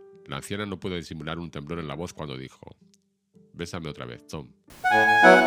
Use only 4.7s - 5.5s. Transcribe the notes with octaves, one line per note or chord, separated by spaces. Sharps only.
F#5
A2 G#5
G#5
F#3 B3 E4 F#5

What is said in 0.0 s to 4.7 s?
La anciana no pudo disimular un temblor en la voz cuando dijo, Bésame otra vez, Tom,